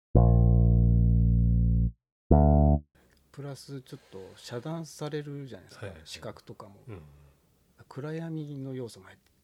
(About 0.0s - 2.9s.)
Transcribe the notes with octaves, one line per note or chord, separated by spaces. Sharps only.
A#1
D2